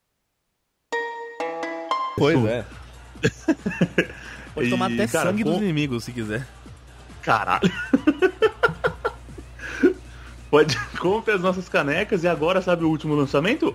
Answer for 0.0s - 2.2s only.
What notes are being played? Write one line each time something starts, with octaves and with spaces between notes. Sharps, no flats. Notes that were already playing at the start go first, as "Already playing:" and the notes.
A#4
E3
E4
C6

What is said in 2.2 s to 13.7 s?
coisa, é. Pode E, tomar até cara, sangue com- dos inimigos, se quiser. Caralho. Pode compre as nossas canecas e agora sabe o último lançamento?